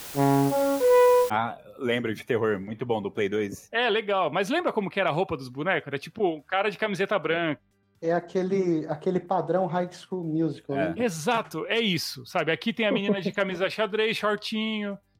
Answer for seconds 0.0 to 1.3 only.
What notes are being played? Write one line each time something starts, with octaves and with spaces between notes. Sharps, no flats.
C#3
C#4
B4